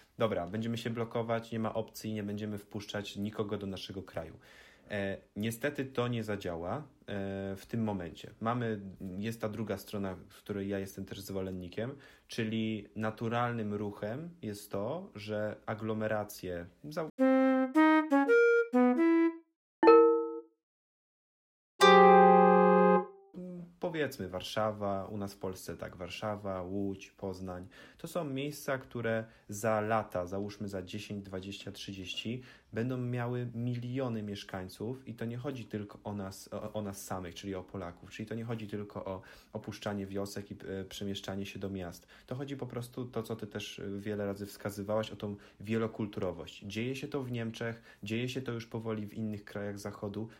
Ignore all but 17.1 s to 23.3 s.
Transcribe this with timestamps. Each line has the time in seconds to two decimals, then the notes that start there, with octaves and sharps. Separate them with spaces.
17.19 C4
17.75 D#4
18.11 C#4
18.28 A#4
18.73 B3
18.97 E4
19.83 E4 A#4
21.81 F#3 G4 G#4 C5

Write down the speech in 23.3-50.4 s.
powiedzmy Warszawa, u nas w Polsce tak, Warszawa, Łódź, Poznań, to są miejsca, które za lata, załóżmy za 10, 20, 30, będą miały miliony mieszkańców i to nie chodzi tylko o nas, o, o nas samych, czyli o Polaków, czyli to nie chodzi tylko o opuszczanie wiosek i y, przemieszczanie się do miast. To chodzi po prostu to, co ty też wiele razy wskazywałaś, o tą wielokulturowość. Dzieje się to w Niemczech, dzieje się to już powoli w innych krajach Zachodu.